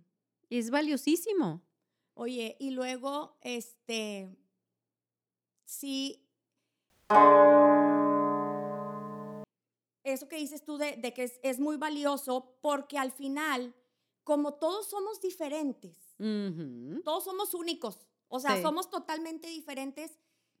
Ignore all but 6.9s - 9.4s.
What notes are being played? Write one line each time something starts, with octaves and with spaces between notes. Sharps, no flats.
D3 G#3